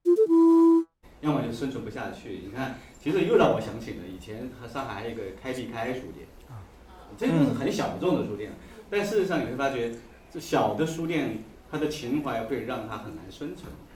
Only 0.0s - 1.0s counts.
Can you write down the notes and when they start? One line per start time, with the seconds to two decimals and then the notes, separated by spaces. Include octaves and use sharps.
0.06 F4
0.17 A4
0.28 E4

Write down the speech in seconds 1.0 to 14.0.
要么就生存不下去。你看，其实又让我想起了以前上海还有一个开必开书店，啊，这个是很小众的书店，但事实上你会发觉，这小的书店它的情怀会让它很难生存。